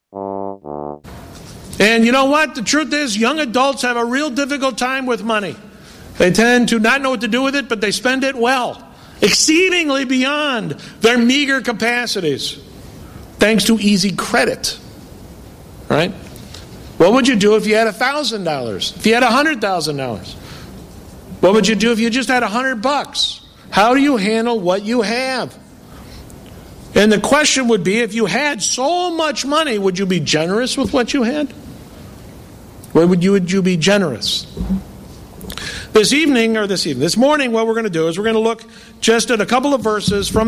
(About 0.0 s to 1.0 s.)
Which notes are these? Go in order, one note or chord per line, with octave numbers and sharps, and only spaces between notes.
G2
D2